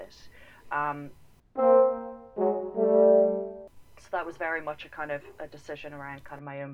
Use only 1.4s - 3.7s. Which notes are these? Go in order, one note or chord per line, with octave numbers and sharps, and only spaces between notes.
A#3 C4
F#3 G#3
G3 A3